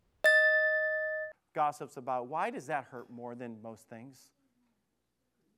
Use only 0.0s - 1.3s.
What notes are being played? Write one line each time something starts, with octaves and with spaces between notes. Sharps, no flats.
D#5 A6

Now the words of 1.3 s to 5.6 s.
gossips about, why does that hurt more than most things?